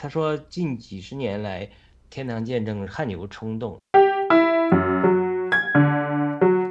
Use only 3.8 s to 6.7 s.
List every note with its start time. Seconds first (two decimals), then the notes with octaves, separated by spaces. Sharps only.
3.94 G4
4.30 E4
4.72 F#2
5.04 F#3
5.52 G#6
5.75 D3
6.41 F#3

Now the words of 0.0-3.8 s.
他说，近几十年来，天堂见证汗牛充栋。